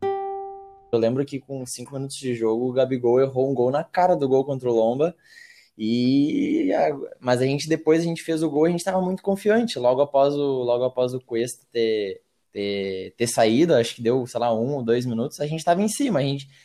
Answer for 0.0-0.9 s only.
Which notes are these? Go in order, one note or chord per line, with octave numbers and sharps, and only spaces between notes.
G4